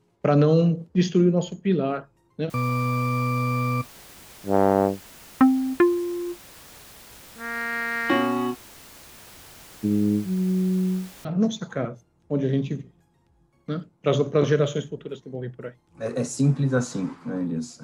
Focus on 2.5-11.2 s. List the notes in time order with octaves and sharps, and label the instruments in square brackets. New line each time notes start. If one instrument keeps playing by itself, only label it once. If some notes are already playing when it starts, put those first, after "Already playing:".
[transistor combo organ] B2 D6
[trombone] G2
[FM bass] C4
F4
[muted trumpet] A#3
[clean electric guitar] B2 F#4 [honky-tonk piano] C#4
[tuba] G#2
F#3